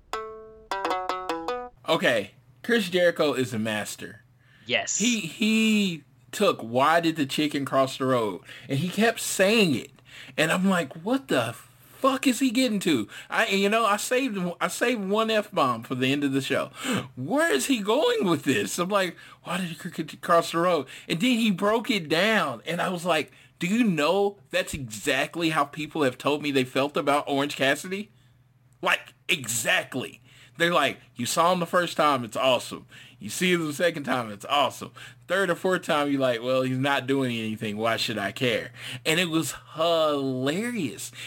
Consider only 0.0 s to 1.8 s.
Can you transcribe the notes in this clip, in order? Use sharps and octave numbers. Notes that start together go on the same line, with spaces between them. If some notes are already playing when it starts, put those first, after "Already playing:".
A3
G3
E3
F#3
F#3
E3
B3